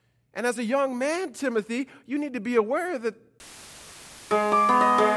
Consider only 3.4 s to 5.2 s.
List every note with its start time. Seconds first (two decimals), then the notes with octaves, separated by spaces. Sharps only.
4.31 G#3
4.52 D6
4.69 B3
4.81 D#5
4.98 G#3